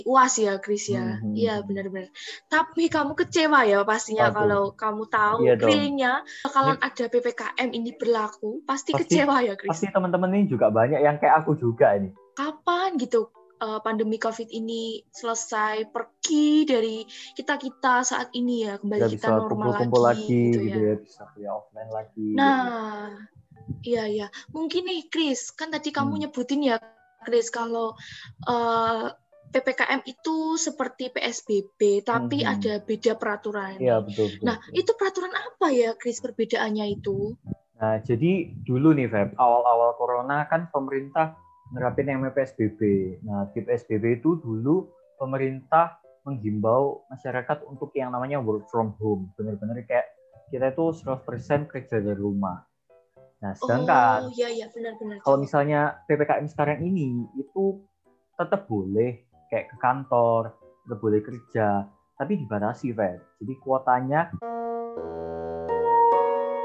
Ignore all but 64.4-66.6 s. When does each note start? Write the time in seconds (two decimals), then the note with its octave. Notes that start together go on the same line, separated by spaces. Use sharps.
64.42 A#3
64.97 E2
65.69 A#4
66.12 B3 C#5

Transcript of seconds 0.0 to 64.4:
UAS ya, Chris ya. Hmm. Iya benar-benar. Tapi kamu kecewa ya pastinya Waduh. kalau kamu tahu Iya dong. realnya bakalan ada PPKM ini berlaku, pasti, Pasti- kecewa ya, Chris. Pasti teman-teman ini juga banyak yang kayak aku juga ini. Kapan gitu uh, pandemi COVID ini selesai pergi dari kita-kita saat ini ya, kembali Nggak kita bisa normal kumpul-kumpul lagi, lagi, gitu, gitu ya. ya, bisa kuliah offline lagi. gitu. Nah, iya iya. Mungkin nih, Chris, kan tadi kamu Hmm. nyebutin ya, Chris, kalau eh, PPKM itu seperti PSBB, tapi Mhm. ada beda peraturan. Iya, betul, betul. Nah, betul. itu peraturan apa ya, Chris, perbedaannya itu? Nah, jadi dulu nih, Feb, awal-awal corona kan pemerintah nerapin yang PSBB. Nah, di PSBB itu dulu pemerintah menghimbau masyarakat untuk yang namanya work from home. Benar-benar kayak kita itu 100% kerja dari rumah. Nah, sedangkan oh, iya iya, benar-benar. kalau misalnya PPKM sekarang ini itu tetap boleh kayak ke kantor, tetap boleh kerja, tapi dibatasi, Feb. Jadi kuotanya